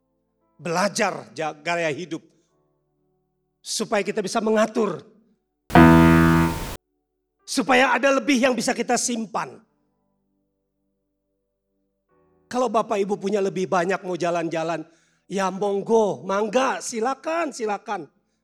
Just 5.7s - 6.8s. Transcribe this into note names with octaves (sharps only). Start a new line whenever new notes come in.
E2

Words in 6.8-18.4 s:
Supaya ada lebih yang bisa kita simpan. Kalau Bapak Ibu punya lebih banyak mau jalan-jalan, Ya monggo, mangga, silakan, silakan.